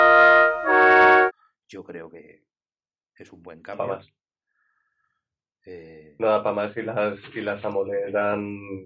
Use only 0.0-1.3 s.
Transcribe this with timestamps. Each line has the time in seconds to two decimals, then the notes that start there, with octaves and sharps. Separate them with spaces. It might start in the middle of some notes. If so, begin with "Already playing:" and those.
Already playing: F4 A#4 D#5
0.65 D#4 F#4 A#4 C#5